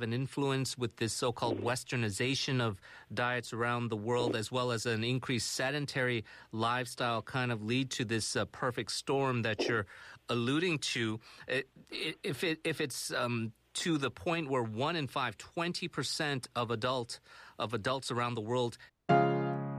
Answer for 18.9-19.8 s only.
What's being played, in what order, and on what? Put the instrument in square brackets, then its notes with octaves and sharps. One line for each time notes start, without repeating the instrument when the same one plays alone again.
[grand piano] C#3 F3 G#3 F4 F5